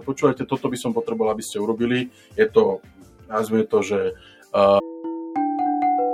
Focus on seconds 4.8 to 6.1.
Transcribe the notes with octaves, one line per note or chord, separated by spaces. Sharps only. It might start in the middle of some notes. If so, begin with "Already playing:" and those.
Already playing: E4 B4
E4
D4 G5
F#5
D4
F#5
B4